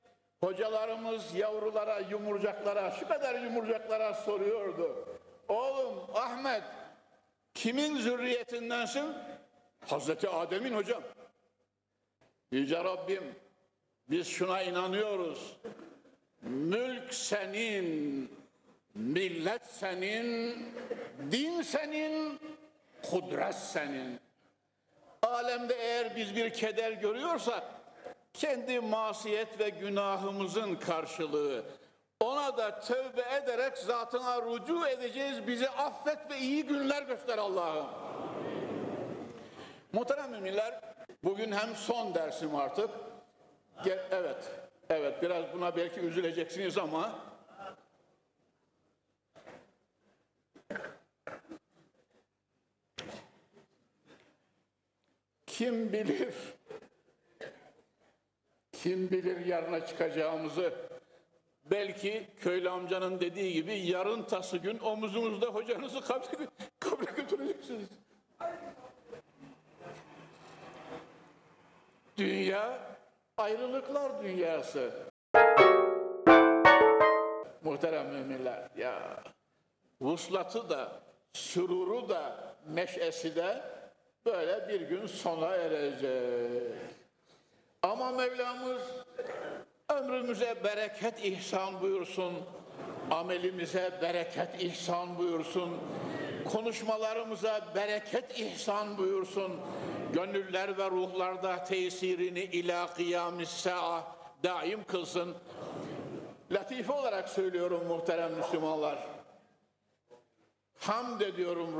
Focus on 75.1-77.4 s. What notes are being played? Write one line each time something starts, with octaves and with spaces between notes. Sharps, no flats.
A4 A#4 D#5 F5 G#5
F#4 G4 C#5 D#5 C#6 E6
E4 A4 C5 F#5 G5 D6
C#5 D5 F#5 A5 A#5 C#6
A4
D#5 C6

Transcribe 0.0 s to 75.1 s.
hocalarımız yavrulara, yumurcaklara, şu kadar yumurcaklara soruyordu. Oğlum Ahmet kimin zürriyetindensin? Hazreti Adem'in hocam. Yüce Rabbim biz şuna inanıyoruz. Mülk senin, millet senin, din senin, kudret senin. Alemde eğer biz bir keder görüyorsak kendi masiyet ve günahımızın karşılığı. Ona da tövbe ederek zatına rucu edeceğiz. Bizi affet ve iyi günler göster Allah'ım. Muhterem müminler, bugün hem son dersim artık. Ge- Evet, evet biraz buna belki üzüleceksiniz ama kim bilir kim bilir yarına çıkacağımızı belki köylü amcanın dediği gibi yarın tası gün omuzunuzda hocanızı kabre, kabre götüreceksiniz. Dünya ayrılıklar dünyası